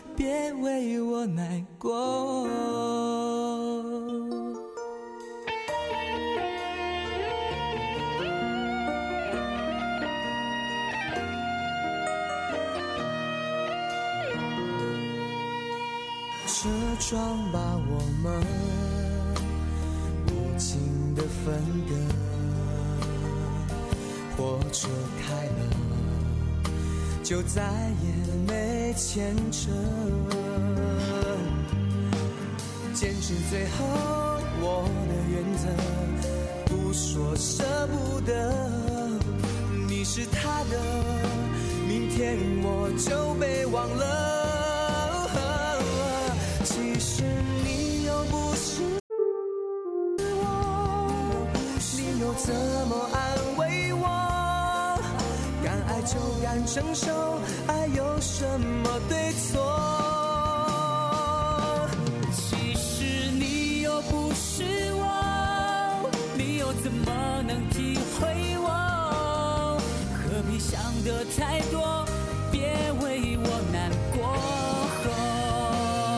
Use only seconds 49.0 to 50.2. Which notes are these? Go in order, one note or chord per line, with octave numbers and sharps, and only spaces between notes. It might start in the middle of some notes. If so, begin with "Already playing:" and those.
A4
G4
F4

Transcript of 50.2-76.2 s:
我，你又怎么安慰我？敢爱就敢承受，爱有什么对错？其实你又不是我，你又怎么能体会我？何必想的太多，